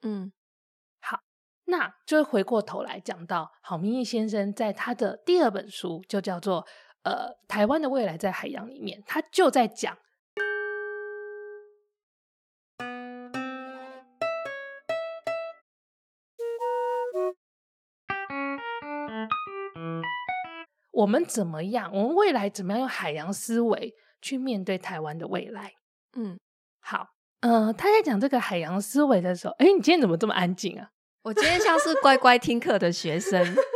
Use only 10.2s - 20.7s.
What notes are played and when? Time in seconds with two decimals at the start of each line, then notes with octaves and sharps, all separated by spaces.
10.37 G#4 G6
12.80 B3
13.34 C4
14.21 E5
14.45 C#5
14.89 E5
15.27 E5
16.39 A#4
16.60 B4 A#5
17.13 F#4 D#5
18.10 G4
18.30 C#4
18.58 A#4
18.82 D4
19.08 A3
19.32 D#6
19.47 G4
19.76 E3
20.04 B5
20.29 F#5
20.44 E4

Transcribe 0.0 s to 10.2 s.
嗯，好，那就回过头来讲到郝明义先生在他的第二本书，就叫做《呃台湾的未来在海洋》里面，他就在讲